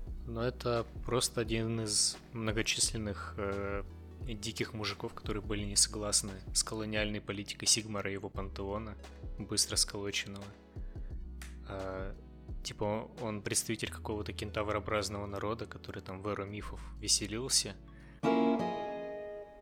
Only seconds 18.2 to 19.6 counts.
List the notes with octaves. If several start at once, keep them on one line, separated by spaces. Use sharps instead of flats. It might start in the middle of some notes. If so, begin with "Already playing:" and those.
A#3 C#4 E4 F4 A4 A#4
G#4 D#5